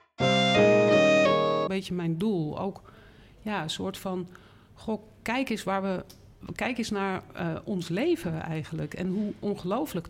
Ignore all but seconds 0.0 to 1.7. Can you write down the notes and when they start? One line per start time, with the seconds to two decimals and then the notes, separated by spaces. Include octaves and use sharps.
0.20 C3 G3 C4 F5
0.55 A#2 G#3 D#4 G#4 D#5
0.90 D#3 G3 C#4 G4 D#5
1.25 D#3 A#3 D#4 G#4 C#5